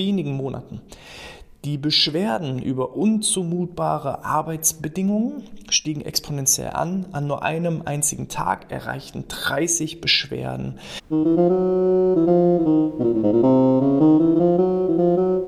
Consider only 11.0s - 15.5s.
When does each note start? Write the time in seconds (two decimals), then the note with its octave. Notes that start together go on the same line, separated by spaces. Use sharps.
11.11 D#3
11.25 E3
11.37 F3
11.49 F#3
12.16 E3
12.27 F3
12.58 E3
12.65 D#3
13.00 B2
13.04 A#2
13.14 A2
13.23 G#2
13.33 A#2
13.43 C3
13.81 C#3
14.00 D#3
14.19 E3
14.35 E3
14.39 F3
14.58 F#3
14.88 E3
14.98 F3
15.17 F#3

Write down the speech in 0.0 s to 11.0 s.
wenigen Monaten. Die Beschwerden über unzumutbare Arbeitsbedingungen stiegen exponentiell an. An nur einem einzigen Tag erreichten 30 Beschwerden